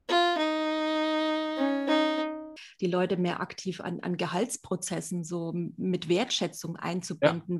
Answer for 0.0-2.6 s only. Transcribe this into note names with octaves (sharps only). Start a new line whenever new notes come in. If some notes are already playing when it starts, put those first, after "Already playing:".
F4
D#4
C#4
D#4